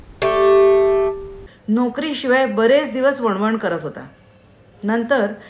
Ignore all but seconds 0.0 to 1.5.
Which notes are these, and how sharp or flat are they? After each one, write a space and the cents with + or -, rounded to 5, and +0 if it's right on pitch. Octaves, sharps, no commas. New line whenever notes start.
A3 +0 G4 +0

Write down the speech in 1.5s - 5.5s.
नोकरीशिवाय बरेच दिवस वणवण करत होता. नंतर